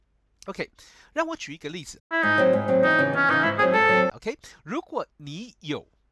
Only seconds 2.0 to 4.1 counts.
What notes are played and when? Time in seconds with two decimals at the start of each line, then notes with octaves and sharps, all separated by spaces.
2.12 E4
2.23 G#2 D#4
2.38 F#3 C4
2.53 G#2
2.68 F#3 C4
2.83 E2 D#4
2.99 C#3 E3
3.13 E2 C#4
3.29 C#3 E3 D#4
3.43 G#2 E4
3.59 F#3 C4 G#4
3.73 G#2 A4
3.89 F#3 C4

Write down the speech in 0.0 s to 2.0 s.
OK，让我举一个例子。